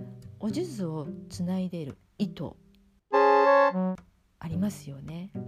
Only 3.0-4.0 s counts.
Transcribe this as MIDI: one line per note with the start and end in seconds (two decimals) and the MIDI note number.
3.13 3.68 61
3.13 3.45 68
3.13 3.68 72
3.13 3.68 81
3.46 3.66 73
3.72 3.91 54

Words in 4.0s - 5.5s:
ありますよね。